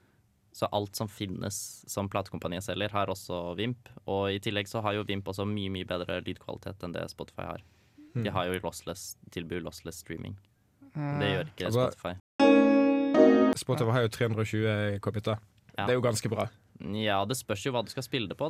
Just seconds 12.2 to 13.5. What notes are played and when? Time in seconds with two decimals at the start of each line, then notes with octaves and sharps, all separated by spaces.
12.40 A3 C#4 D#4 A#4
13.14 A3 C4 D#4 F#4 A#4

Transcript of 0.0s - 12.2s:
Så alt som finnes som platekompaniet selger, har også Vimp. Og i tillegg så har jo Vimp også mye mye bedre lydkvalitet enn det Spotify har. De har jo lossless, tilbud lossless streaming. Det gjør ikke Altså, Spotify.